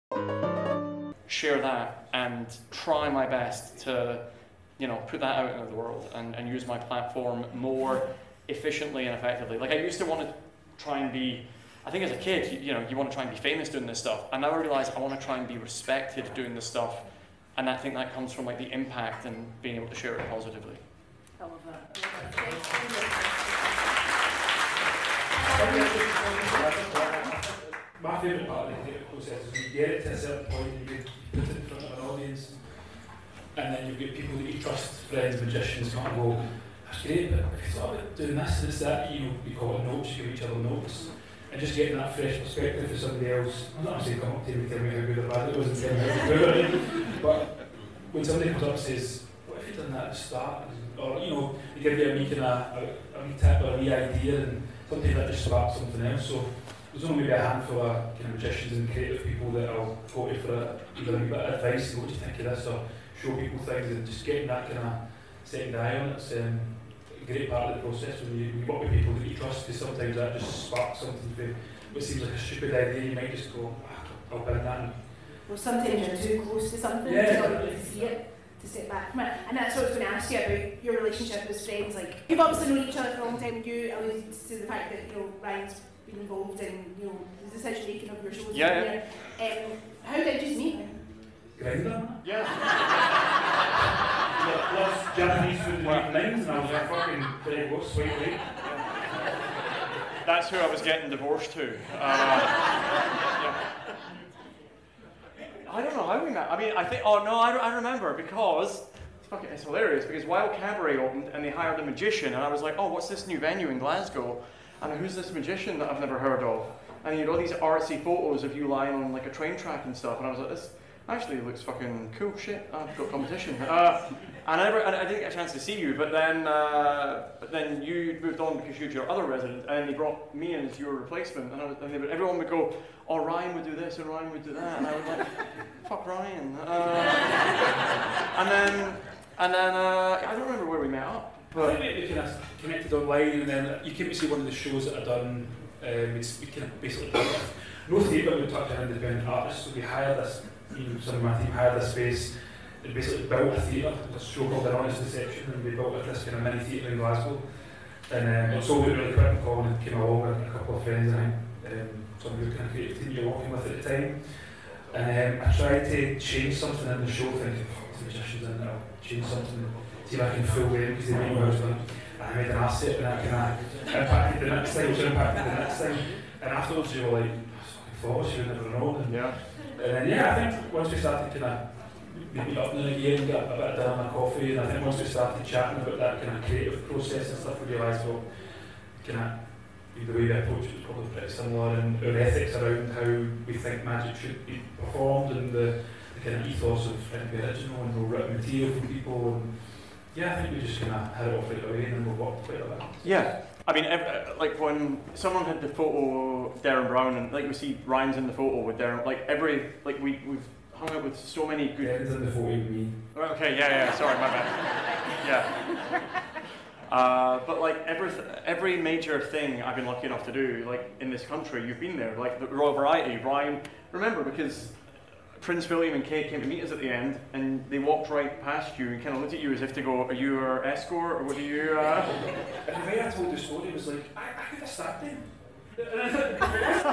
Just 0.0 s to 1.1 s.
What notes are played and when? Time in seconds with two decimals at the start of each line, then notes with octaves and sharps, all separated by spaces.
0.11 C5
0.15 G#2 B4
0.29 C#5
0.43 F3 D5
0.56 D#5
0.65 C#5
0.70 D3 D5
0.97 D3